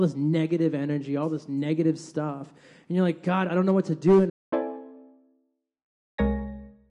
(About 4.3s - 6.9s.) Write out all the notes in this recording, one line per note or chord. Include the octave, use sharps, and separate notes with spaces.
C4 E4 A4 D5 G#5
C2 G#3 A#4 C#5 G#5 A#6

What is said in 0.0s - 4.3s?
this negative energy, all this negative stuff. And you're like, God, I don't know what to do, and